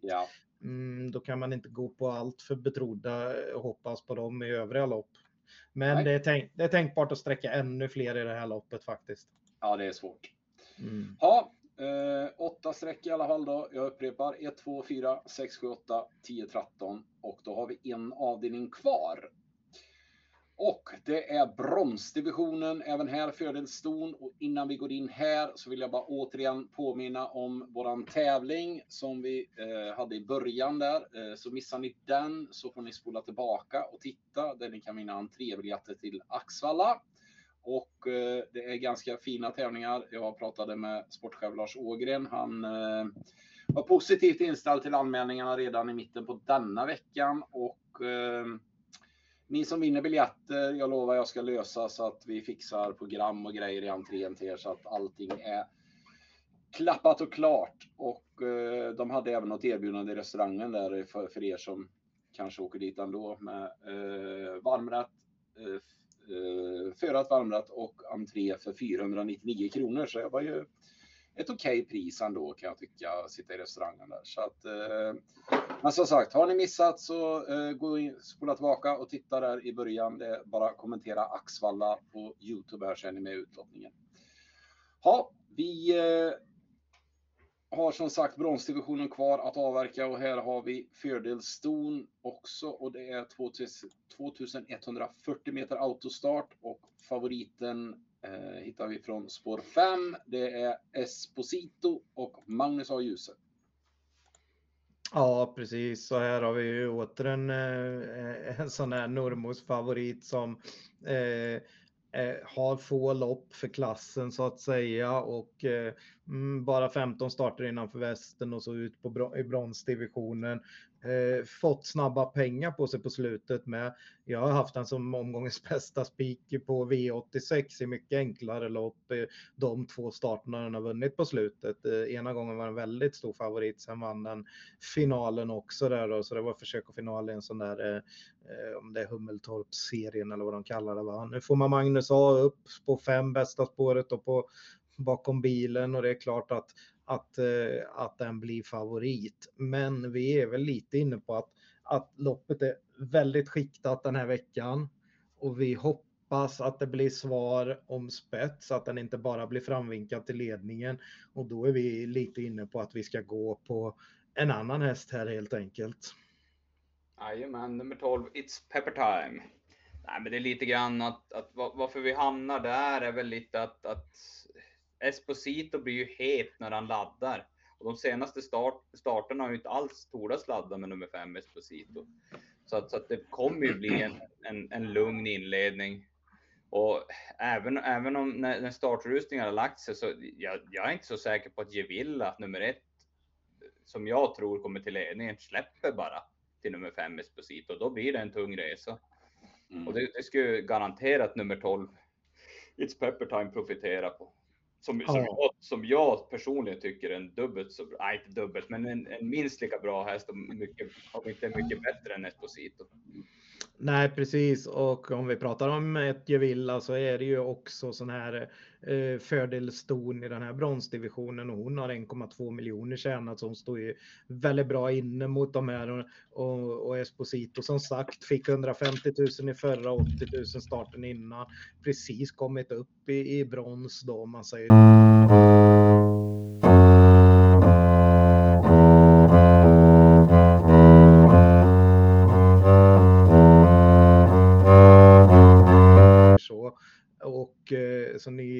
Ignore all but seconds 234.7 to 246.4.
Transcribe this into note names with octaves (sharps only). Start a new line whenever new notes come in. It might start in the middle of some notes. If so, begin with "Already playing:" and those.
Already playing: A2
G#2
F#2
F2
E2
F2
E2
F2
E2
F2
F#2
F#2
G2
F#2
E2
F2
F#2
G2
F#2
F#2
G2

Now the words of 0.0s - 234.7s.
Ja. Mm, då kan man inte gå på allt för betrodda och hoppas på dem i övriga lopp. Men det är, tänk, det är tänkbart att sträcka ännu fler i det här loppet faktiskt. Ja, det är svårt. Mm. Ja, eh, åtta streck i alla fall då. Jag upprepar 1, 2, 4, 6, 7, 8, 10, 13 och då har vi en avdelning kvar. Och det är bromsdivisionen, även här fördelston. Och innan vi går in här så vill jag bara återigen påminna om våran tävling som vi eh, hade i början där. Eh, så missar ni den så får ni spola tillbaka och titta där ni kan vinna entrébiljetter till Axvalla. Och eh, det är ganska fina tävlingar. Jag pratade med sportchef Lars Ågren. Han eh, var positivt inställd till anmälningarna redan i mitten på denna veckan. Och eh, ni som vinner biljetter, jag lovar jag ska lösa så att vi fixar program och grejer i entrén till er så att allting är klappat och klart. Och eh, de hade även något erbjudande i restaurangen där för, för er som kanske åker dit ändå med eh, varmrätt, eh, eh förrätt, varmrätt och entré för 499 kronor. Så det var ju ett okej okay pris ändå kan jag tycka, att sitta i restaurangen där. Så att, eh, men som sagt, har ni missat så eh, gå in, spola tillbaka och titta där i början. Det är bara kommentera Axvalla på Youtube här så är ni med i utlottningen. Ja, vi eh, har som sagt bronsdivisionen kvar att avverka och här har vi fördelston också och det är 2140 meter autostart och favoriten eh, hittar vi från spår 5. Det är Esposito och Magnus A. Djuse. Ja, precis. Så här har vi ju åter en, eh, en sån här Normos favorit som eh, Eh, har få lopp för klassen så att säga och eh, mm, bara 15 starter innanför västen och så ut på i bronsdivisionen eh, fått snabba pengar på sig på slutet med. Jag har haft den som omgångens bästa spik på V86 i mycket enklare lopp. Eh, de två starterna den har vunnit på slutet. Eh, ena gången var den väldigt stor favorit, sen vann den finalen också där då, så det var försök och final i en sån där, eh, eh om det är Hummeltorp-serien eller vad de kallar det. Va? Nu får man Magnus USA upp på fem bästa spåret och på bakom bilen och det är klart att, att, eh, att den blir favorit. Men vi är väl lite inne på att, att loppet är väldigt skiktat den här veckan och vi hoppas att det blir svar om spets, att den inte bara blir framvinkad till ledningen. Och då är vi lite inne på att vi ska gå på en annan häst här helt enkelt. Jajamän, nummer 12, It's Pepper Time. Nej, men det är lite grann att, att varför vi hamnar där är väl lite att, att Esposito blir ju het när han laddar. Och de senaste start, starterna har ju inte alls tordas ladda med nummer fem Esposito. Så att, så att det kommer ju bli en, en, en lugn inledning. Och även, även om när, när startrustningen har lagt sig så jag, jag är inte så säker på att Gevilla nummer ett, som jag tror kommer till ledningen, släpper bara till nummer fem Esposito. Då blir det en tung resa. Mm. Och det, det skulle garanterat nummer 12, It's Pepper Time, profitera på. Som, som, jag, som jag personligen tycker är en dubbelt så bra, nej inte dubbelt, men en, en minst lika bra häst och mycket, om inte mycket bättre än Esposito. Nej, precis. Och om vi pratar om ett Gevilla så är det ju också sån här eh, fördelston i den här bronsdivisionen och hon har 1,2 miljoner tjänat så hon står ju väldigt bra inne mot de här och, och, och Esposito som sagt fick 150 000 i förra 80 000 starten innan. Precis kommit upp i, i brons då om man säger